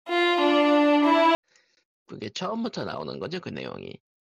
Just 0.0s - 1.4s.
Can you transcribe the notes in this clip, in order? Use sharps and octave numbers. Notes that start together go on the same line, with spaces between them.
F4
D4
E4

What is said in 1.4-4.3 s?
그게 처음부터 나오는 거죠, 그 내용이.